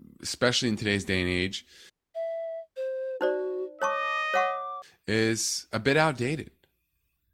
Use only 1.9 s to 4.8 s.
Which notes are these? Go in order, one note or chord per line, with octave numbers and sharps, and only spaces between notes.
E5
C5
D#4 F#4 C5 D5
C#5 D#5 A5 C#6 D6
C#5 F#5 C#6 D6